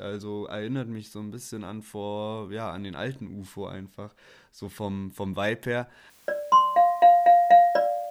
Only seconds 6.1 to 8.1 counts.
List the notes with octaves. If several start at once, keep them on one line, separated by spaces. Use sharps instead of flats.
D5
C6
F5
F5
F5
F5
D5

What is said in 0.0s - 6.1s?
Also erinnert mich so ein bisschen an vor, ja, an den alten UFO einfach. So vom, vom Vibe her.